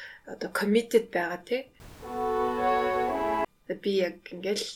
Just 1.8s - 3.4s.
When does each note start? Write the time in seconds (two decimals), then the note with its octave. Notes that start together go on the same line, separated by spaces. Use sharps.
2.04 B3 F#4 A4
2.59 C#5
3.13 A3 C#4 E4 G#4